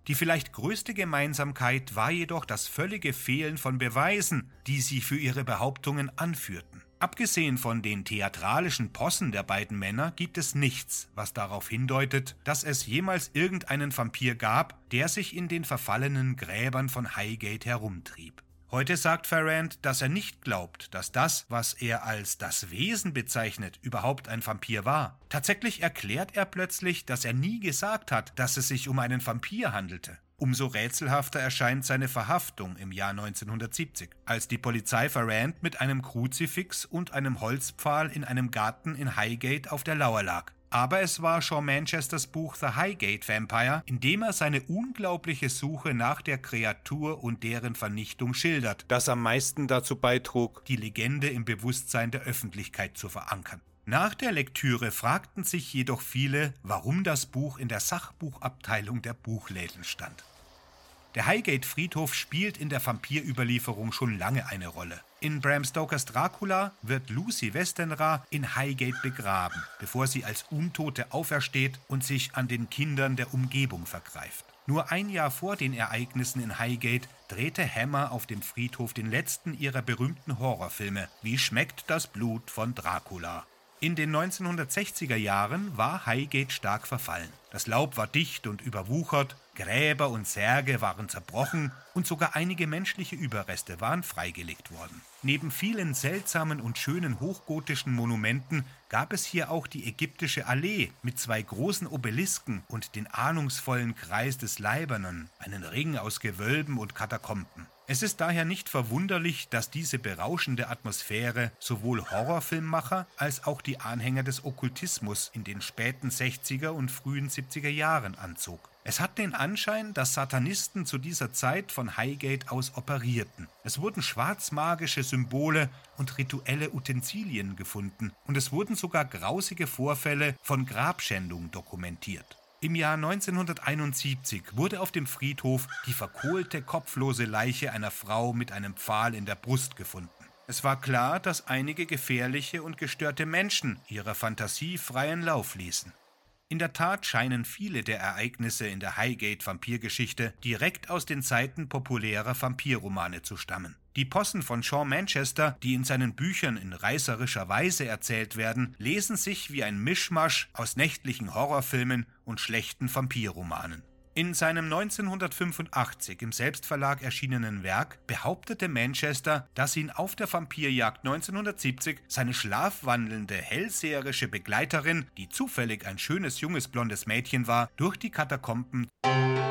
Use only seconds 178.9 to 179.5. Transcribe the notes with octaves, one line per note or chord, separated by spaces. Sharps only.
C3 G5
A3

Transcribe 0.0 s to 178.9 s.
Die vielleicht größte Gemeinsamkeit war jedoch das völlige Fehlen von Beweisen, die sie für ihre Behauptungen anführten. Abgesehen von den theatralischen Possen der beiden Männer gibt es nichts, was darauf hindeutet, dass es jemals irgendeinen Vampir gab, der sich in den verfallenen Gräbern von Highgate herumtrieb. Heute sagt Ferrand, dass er nicht glaubt, dass das, was er als das Wesen bezeichnet, überhaupt ein Vampir war. Tatsächlich erklärt er plötzlich, dass er nie gesagt hat, dass es sich um einen Vampir handelte. Umso rätselhafter erscheint seine Verhaftung im Jahr 1970, als die Polizei Ferrand mit einem Kruzifix und einem Holzpfahl in einem Garten in Highgate auf der Lauer lag. Aber es war Shaw Manchesters Buch The Highgate Vampire, in dem er seine unglaubliche Suche nach der Kreatur und deren Vernichtung schildert, das am meisten dazu beitrug, die Legende im Bewusstsein der Öffentlichkeit zu verankern. Nach der Lektüre fragten sich jedoch viele, warum das Buch in der Sachbuchabteilung der Buchläden stand. Der Highgate-Friedhof spielt in der Vampirüberlieferung schon lange eine Rolle. In Bram Stokers Dracula wird Lucy Westenra in Highgate begraben, bevor sie als Untote aufersteht und sich an den Kindern der Umgebung vergreift. Nur ein Jahr vor den Ereignissen in Highgate drehte Hammer auf dem Friedhof den letzten ihrer berühmten Horrorfilme Wie schmeckt das Blut von Dracula? In den 1960er Jahren war Highgate stark verfallen. Das Laub war dicht und überwuchert, Gräber und Särge waren zerbrochen und sogar einige menschliche Überreste waren freigelegt worden. Neben vielen seltsamen und schönen hochgotischen Monumenten gab es hier auch die ägyptische Allee mit zwei großen Obelisken und den ahnungsvollen Kreis des Leibernen, einen Ring aus Gewölben und Katakomben. Es ist daher nicht verwunderlich, dass diese berauschende Atmosphäre sowohl Horrorfilmmacher als auch die Anhänger des Okkultismus in den späten 60er und frühen 70er Jahren anzog. Es hat den Anschein, dass Satanisten zu dieser Zeit von Highgate aus operierten. Es wurden schwarzmagische Symbole und rituelle Utensilien gefunden und es wurden sogar grausige Vorfälle von Grabschändung dokumentiert. Im Jahr 1971 wurde auf dem Friedhof die verkohlte, kopflose Leiche einer Frau mit einem Pfahl in der Brust gefunden. Es war klar, dass einige gefährliche und gestörte Menschen ihrer Fantasie freien Lauf ließen. In der Tat scheinen viele der Ereignisse in der Highgate-Vampirgeschichte direkt aus den Zeiten populärer Vampirromane zu stammen. Die Possen von Sean Manchester, die in seinen Büchern in reißerischer Weise erzählt werden, lesen sich wie ein Mischmasch aus nächtlichen Horrorfilmen und schlechten Vampirromanen. In seinem 1985 im Selbstverlag erschienenen Werk behauptete Manchester, dass ihn auf der Vampirjagd 1970 seine schlafwandelnde, hellseherische Begleiterin, die zufällig ein schönes junges blondes Mädchen war, durch die Katakomben